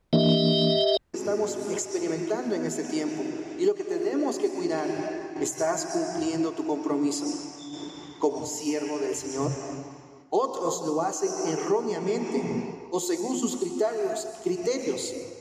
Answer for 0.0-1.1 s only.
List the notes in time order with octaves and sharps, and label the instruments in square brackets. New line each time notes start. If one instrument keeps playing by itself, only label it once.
[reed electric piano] E3 A#3 D4 [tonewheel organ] G4 D#5 E5